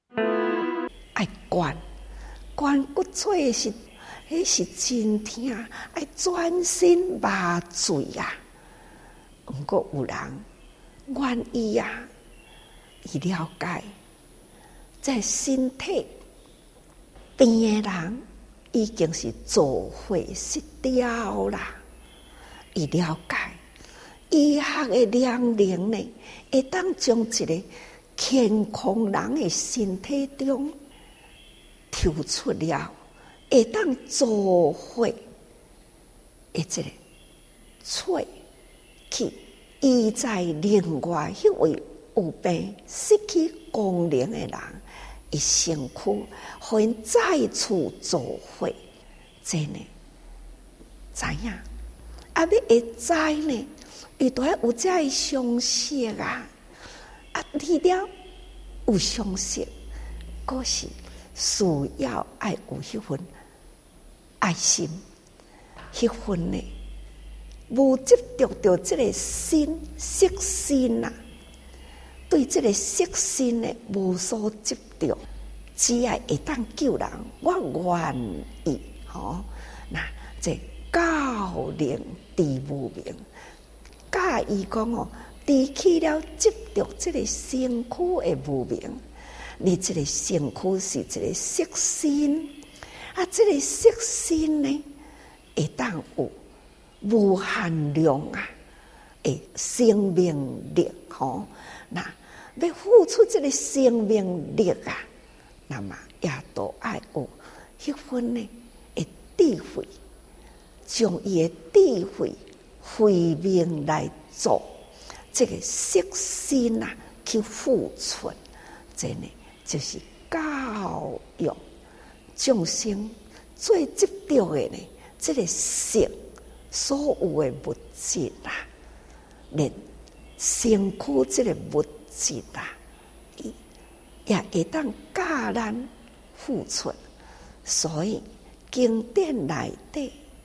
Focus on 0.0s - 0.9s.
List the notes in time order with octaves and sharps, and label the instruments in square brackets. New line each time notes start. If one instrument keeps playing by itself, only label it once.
[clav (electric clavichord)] A3 [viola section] B3 E4 F4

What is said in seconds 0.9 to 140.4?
爱关关骨髓是，迄是真疼，爱专心麻醉呀。毋过有人愿意啊，伊了解，在身体边的人已经是做伙失掉啦。伊了解，医学的良能呢，会当将一个健康人的身体中抽出了，会当做会，一个喙去医在另外迄位有病失去功能的人，伊身躯互因再次做伙，真呢？知影？啊！你会知呢？伊都有这样相信啊！啊，你了有相信，可是需要爱有迄份爱心，迄份呢，无执着着这个心色心呐，对这个色心呢无所执着，只要会当救人，我愿意。好，那这。教人治无明，教伊讲哦，离去了执着这个身躯的无明，你这个身躯是这个色心，啊，这个色心呢，会当有无限量啊，诶，生命力吼，那要付出这个生命力啊，那么也都爱有一份呢，诶，智慧。将伊的智慧慧命来做这个色心啊，去付出，真的就是教育众生最执着的呢。这个色所有的物质啊，连身躯这个物质啊，伊也会当教咱付出，所以经典内底。